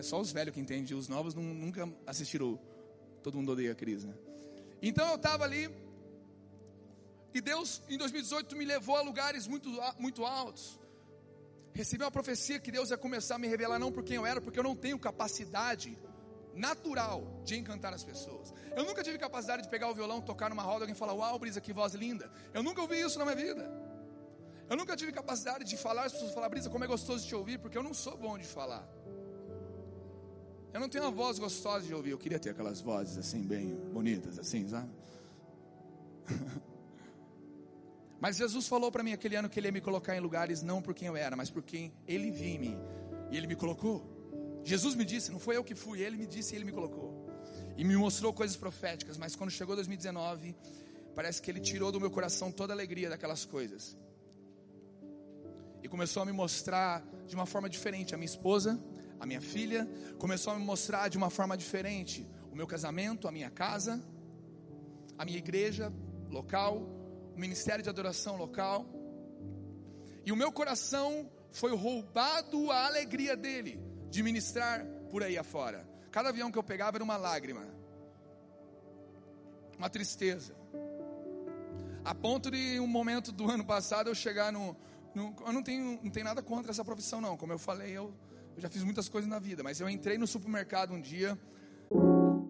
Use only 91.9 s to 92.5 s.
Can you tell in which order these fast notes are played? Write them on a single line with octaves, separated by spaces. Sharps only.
G#3 F3 C#4 D#4 F#4